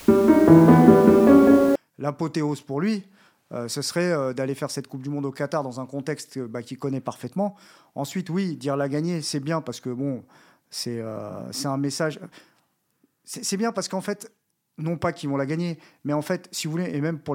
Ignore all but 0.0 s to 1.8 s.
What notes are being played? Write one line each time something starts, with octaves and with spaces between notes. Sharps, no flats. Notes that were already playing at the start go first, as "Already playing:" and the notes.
G3
D#4
E3
B3
G3
G3
C#4
C#4